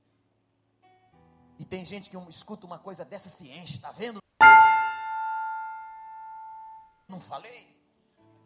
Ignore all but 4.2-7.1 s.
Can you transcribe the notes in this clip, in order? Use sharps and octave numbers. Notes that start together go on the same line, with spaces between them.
A5 F6 C7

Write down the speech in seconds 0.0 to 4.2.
E tem gente que escuta uma coisa dessa se enche, tá vendo?